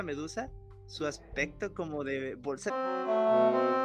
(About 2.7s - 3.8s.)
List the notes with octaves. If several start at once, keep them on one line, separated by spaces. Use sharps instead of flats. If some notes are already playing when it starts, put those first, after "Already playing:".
Already playing: C4
F#3
A3
B2
C4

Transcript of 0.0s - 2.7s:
medusa, su aspecto como de bolsa